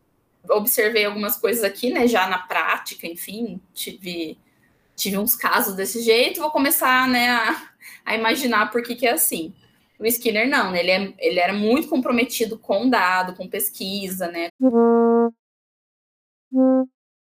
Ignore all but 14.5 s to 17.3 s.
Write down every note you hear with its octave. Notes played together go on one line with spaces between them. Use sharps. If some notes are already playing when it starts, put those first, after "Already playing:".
C4
A#3
C4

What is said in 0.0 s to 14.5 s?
Observei algumas coisas aqui, né? Já na prática, enfim, tive, tive uns casos desse jeito, vou começar, né, a, a imaginar por que, que é assim. O Skinner não, né, ele, é, ele era muito comprometido com dado, com pesquisa, né,